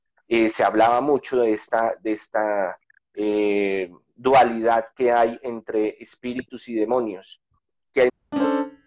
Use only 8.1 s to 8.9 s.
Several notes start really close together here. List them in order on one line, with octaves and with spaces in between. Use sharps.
D4 C#4 C5 A4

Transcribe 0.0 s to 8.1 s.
eh, se hablaba mucho de esta, de esta eh, dualidad que hay entre espíritus y demonios, que hay